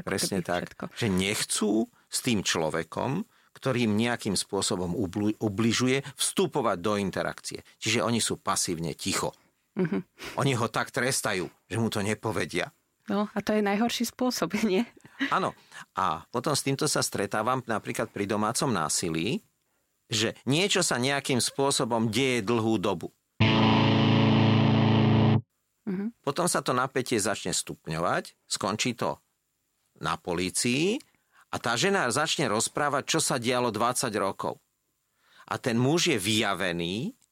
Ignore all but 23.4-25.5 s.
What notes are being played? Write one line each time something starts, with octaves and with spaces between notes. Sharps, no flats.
A2 C#3